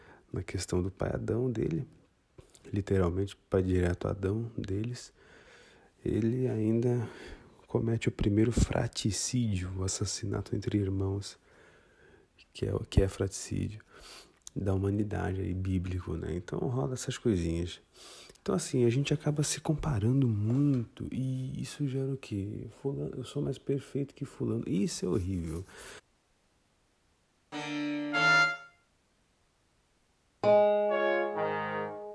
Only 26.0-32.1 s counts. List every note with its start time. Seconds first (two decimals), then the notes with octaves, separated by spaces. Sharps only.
27.52 D3 A#3 D4
28.14 D#2 A4 C#5 F5
30.44 G#3
30.91 F4 C#5
31.36 G#2 D#3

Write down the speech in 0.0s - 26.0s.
na questão do pai Adão dele, literalmente pai direto Adão deles, ele ainda comete o primeiro fraticídio, o assassinato entre irmãos, que é, que é fraticídio da humanidade aí, bíblico, né? Então rola essas coisinhas. Então assim, a gente acaba se comparando muito e isso gera o quê? Fulano, eu sou mais perfeito que fulano. Isso é horrível,